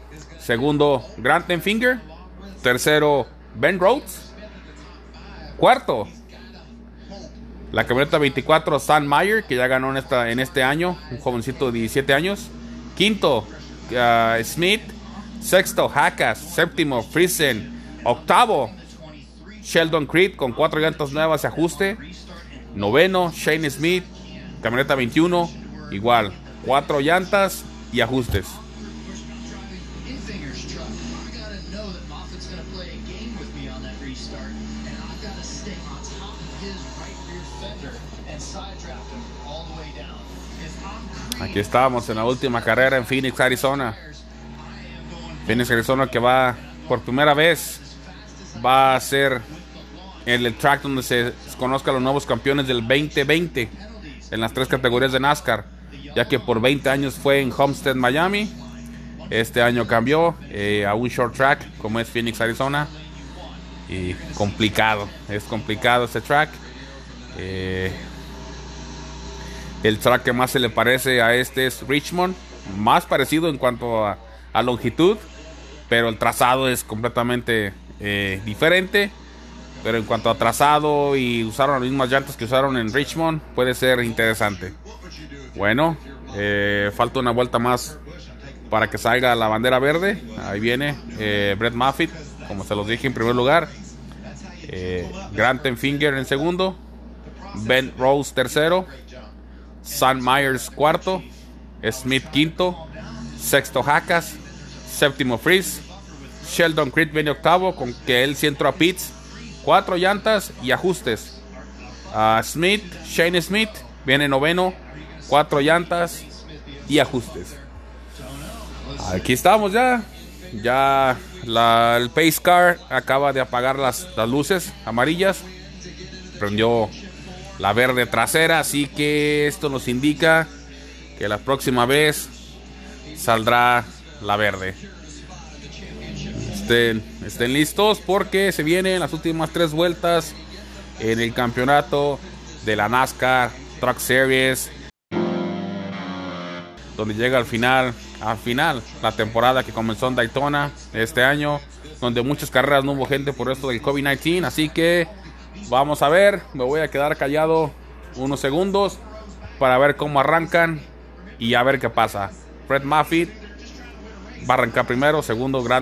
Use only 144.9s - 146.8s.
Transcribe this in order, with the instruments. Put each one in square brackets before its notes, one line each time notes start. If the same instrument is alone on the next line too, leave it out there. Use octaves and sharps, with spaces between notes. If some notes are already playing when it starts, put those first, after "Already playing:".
[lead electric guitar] G2 [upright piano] F3 A3 C4 D#4
[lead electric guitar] G2
F#2
F2